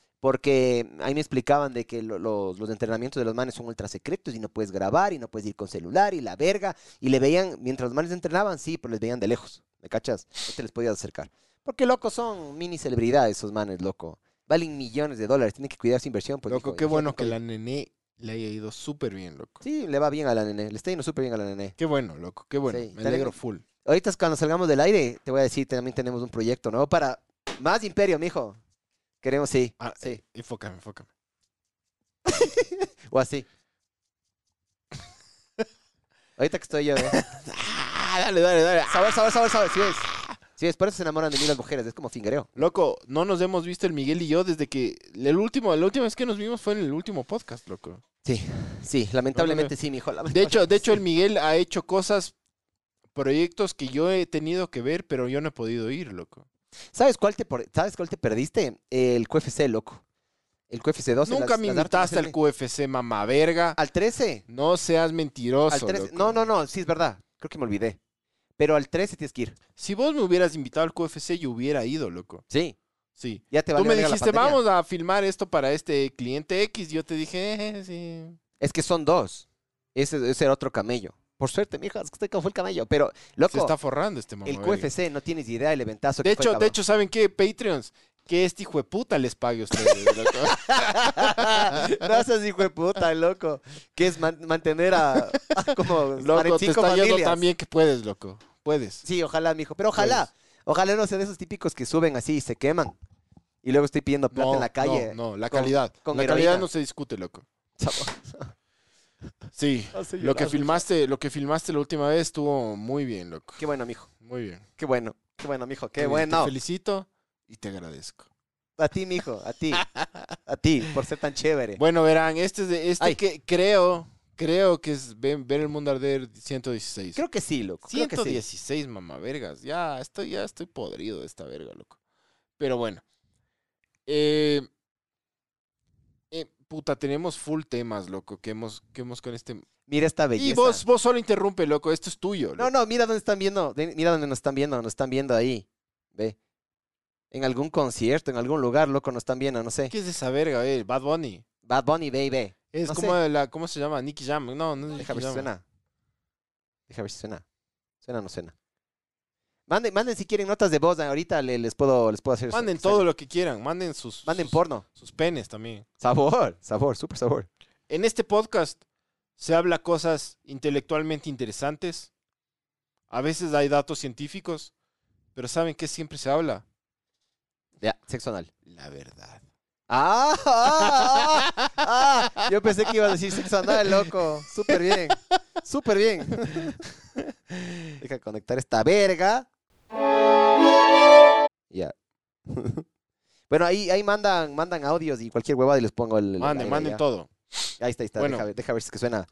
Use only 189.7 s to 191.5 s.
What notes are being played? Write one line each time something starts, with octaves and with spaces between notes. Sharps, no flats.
A3 C#4 G#4
C#4 E4 A4 C#5
D5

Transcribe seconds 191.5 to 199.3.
Ya. Bueno, ahí, ahí mandan, mandan audios y cualquier huevada y les pongo el. Manden, manden ya. todo. Ahí está, ahí está. Bueno. Deja, deja ver si es que suena.